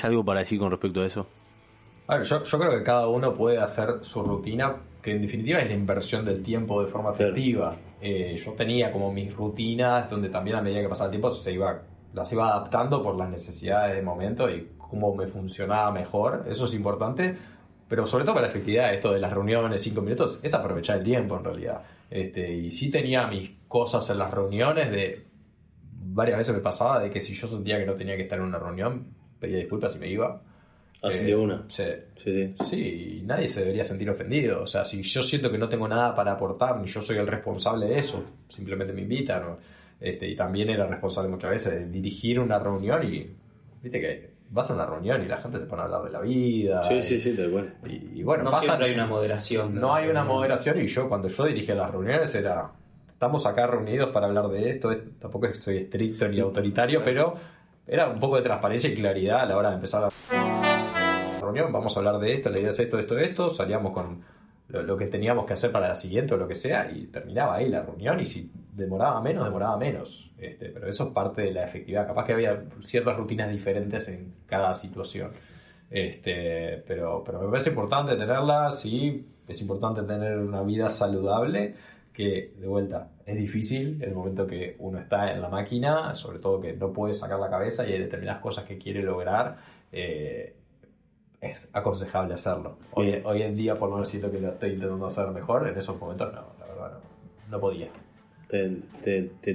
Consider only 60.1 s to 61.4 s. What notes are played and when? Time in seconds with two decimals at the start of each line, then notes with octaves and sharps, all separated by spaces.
60.31 A2 F#3 B3
60.62 D4
60.93 F#2 E3 E4